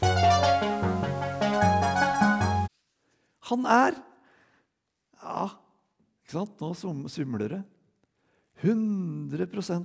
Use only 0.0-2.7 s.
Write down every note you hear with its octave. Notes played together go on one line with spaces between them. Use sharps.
F#2 F#5
F5
C#3
D5
C#4 F5
G#3
F#2
C#3
C#4
G#3
F#5
F#2 G#5
C#3 G#5
F#5
C#4 G#5
G#5
G#3 F#5
F#2 G#5